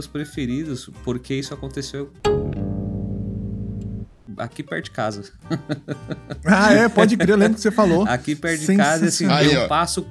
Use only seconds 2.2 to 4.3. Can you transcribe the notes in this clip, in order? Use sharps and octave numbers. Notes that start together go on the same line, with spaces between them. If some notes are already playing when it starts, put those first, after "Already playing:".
F#1 D2 G#4
A1 G2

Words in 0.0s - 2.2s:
preferidos, porque isso aconteceu